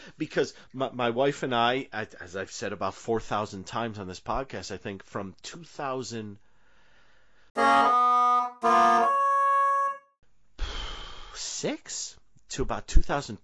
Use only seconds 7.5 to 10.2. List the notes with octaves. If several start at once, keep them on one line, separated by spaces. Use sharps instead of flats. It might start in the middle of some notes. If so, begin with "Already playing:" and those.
A#3 C#4 G#4 D#5
B3
A#3 B3 F4
C#5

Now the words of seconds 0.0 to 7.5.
because my, my wife and I, as I've said about four thousand times on this podcast, I think from two thousand